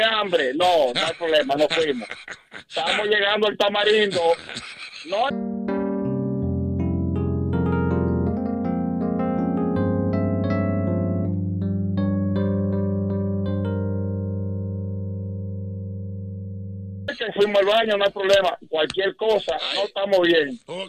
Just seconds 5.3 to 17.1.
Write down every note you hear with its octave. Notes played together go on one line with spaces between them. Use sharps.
G3 A#3
G3 C#4
C3
F2
F2 E4
C3 G#4
F2 A#4
G#4
A#4
G3 F4
A#3
G#3 A#3
C4
A#3
F3 C4
G#3 A#3
C4
F3 C#4
G#4
G2 C5
G2 E5
C#5
G2 E5
F3
G2
G3
G2 C#5
G3 C5
G3
G3
G2 C5
A#4